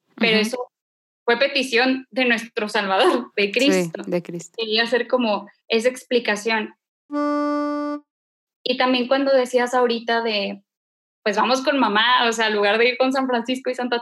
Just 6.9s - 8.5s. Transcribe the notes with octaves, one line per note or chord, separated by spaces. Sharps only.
D4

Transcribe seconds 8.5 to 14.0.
Y también cuando decías ahorita de, pues vamos con mamá, o sea, en lugar de ir con San Francisco y Santa